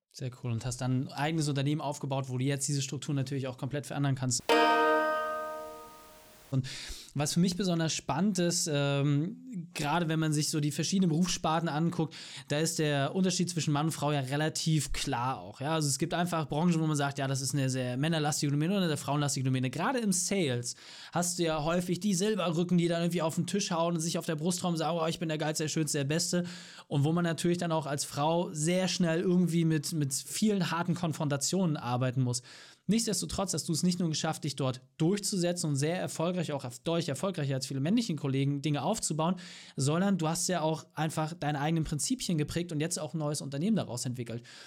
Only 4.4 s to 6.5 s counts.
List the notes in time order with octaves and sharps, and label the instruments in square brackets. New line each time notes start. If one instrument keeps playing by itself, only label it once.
[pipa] A#3 D#4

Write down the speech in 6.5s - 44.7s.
Und was für mich besonders spannend ist, ähm, gerade wenn man sich so die verschiedenen Berufssparten anguckt, da ist der Unterschied zwischen Mann und Frau ja relativ klar auch. Ja? Also es gibt einfach Branchen, wo man sagt, ja, das ist eine sehr männerlastige Domäne oder eine frauenlastige Domäne. Gerade im Sales hast du ja häufig die Silberrücken, die dann irgendwie auf den Tisch hauen und sich auf der Brustraum sagen, oh, ich bin der geilste, der schönste, der beste. Und wo man natürlich dann auch als Frau sehr schnell irgendwie mit, mit vielen harten Konfrontationen arbeitet arbeiten muss. Nichtsdestotrotz hast du es nicht nur geschafft, dich dort durchzusetzen und sehr erfolgreich, auch deutlich erfolgreicher als viele männlichen Kollegen, Dinge aufzubauen, sondern du hast ja auch einfach deine eigenen Prinzipien geprägt und jetzt auch ein neues Unternehmen daraus entwickelt.